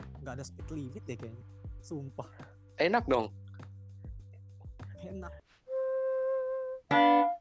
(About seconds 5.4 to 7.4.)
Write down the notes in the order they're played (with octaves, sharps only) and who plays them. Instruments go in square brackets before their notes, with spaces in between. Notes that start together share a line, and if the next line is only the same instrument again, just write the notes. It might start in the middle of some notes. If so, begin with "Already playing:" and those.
[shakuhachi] C5
[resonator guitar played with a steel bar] B3 D4 [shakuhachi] F5